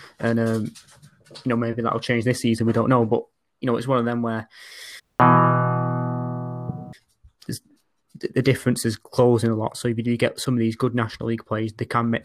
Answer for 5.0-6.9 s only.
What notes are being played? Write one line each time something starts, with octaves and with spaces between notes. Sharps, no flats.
B2 E3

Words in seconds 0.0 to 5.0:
And, um, you know, maybe that'll change this season, we don't know. But, you know, it's one of them where